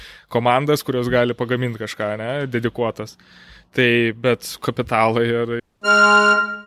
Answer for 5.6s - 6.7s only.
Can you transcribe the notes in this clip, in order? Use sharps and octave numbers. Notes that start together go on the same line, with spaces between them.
G#3 F6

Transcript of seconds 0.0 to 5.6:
komandas, kurios gali pagaminti kažką, ne, dedikuotas. Tai bet kapitalai ir,